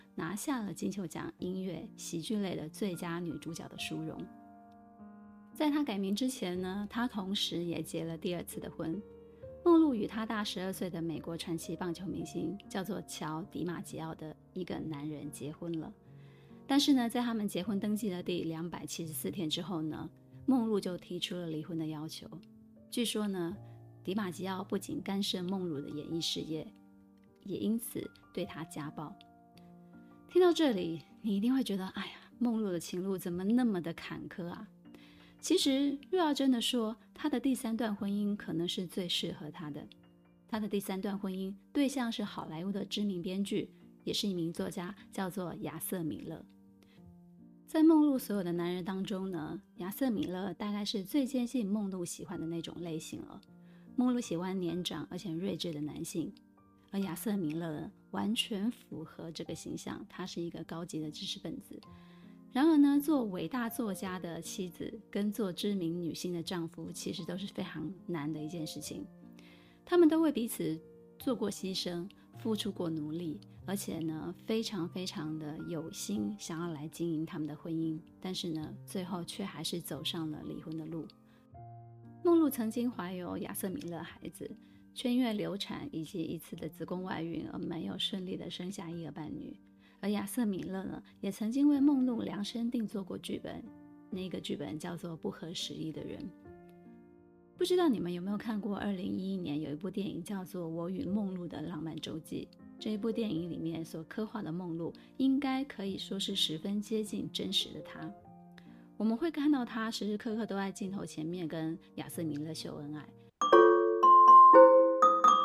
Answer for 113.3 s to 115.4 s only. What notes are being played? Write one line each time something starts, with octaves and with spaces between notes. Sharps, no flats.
D6
F4 A4 C#5 C#6
C6
C6
E4 G#4 C5
D#6
D#6
D6